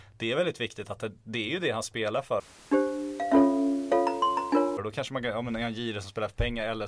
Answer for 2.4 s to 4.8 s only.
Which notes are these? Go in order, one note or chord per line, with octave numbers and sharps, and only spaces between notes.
D4 G4 C5
F5
C#4 F4 A4 C#5 E5
F4 A4 C#5 F5
A#5
C6
A#5
D4 F4 A#4 C#5 G#5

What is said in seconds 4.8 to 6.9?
Och då kanske man kan, ja men är han girig som spelar för pengar eller